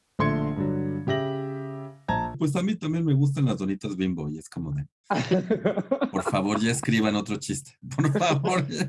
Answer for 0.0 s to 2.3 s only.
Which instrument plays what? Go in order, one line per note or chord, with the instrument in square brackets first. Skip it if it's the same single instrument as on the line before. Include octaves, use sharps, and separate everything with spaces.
[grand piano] A#1 D3 A3 C6 G#6 C#7
G2 D3 F#3
C#3 G4 E5 A#6 F#7
A#1 A5 A#5 G#6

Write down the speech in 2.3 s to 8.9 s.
Pues a mí también me gustan las donitas bimbo. Y es como de. Por favor, ya escriban otro chiste. Por favor.